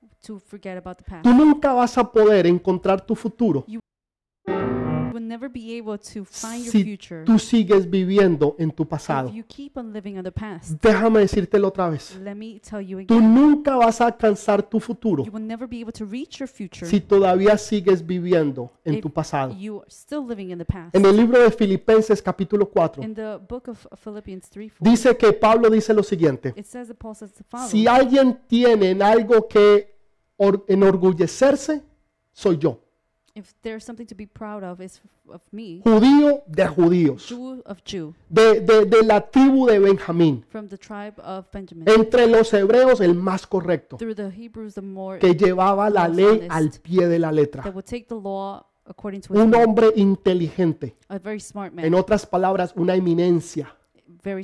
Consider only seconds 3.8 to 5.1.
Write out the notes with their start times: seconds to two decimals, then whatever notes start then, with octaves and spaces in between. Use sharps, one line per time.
4.48 F#3 D#4 G4 A4
4.60 A1 B2
4.81 D#3